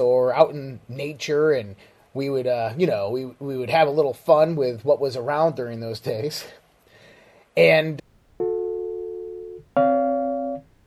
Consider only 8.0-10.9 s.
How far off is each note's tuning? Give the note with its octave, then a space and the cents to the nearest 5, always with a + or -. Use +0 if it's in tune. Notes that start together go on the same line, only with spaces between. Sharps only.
F#4 -40 A4 +0
C4 +10 C#5 +45 F5 -5